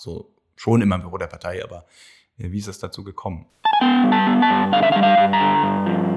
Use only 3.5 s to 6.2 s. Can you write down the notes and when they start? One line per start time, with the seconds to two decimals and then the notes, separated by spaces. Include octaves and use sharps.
3.65 A5
3.73 G#5
3.81 B3 G5
4.03 G3
4.12 A5
4.27 B3
4.42 A5
4.50 G2
4.72 D3 F5
4.83 E5
4.92 F5
4.96 G3
5.03 F5
5.17 G2
5.33 A#5
5.41 D3
5.63 G2
5.86 F3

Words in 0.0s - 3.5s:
So schon immer Büro der Partei, aber äh, wie ist es dazu gekommen?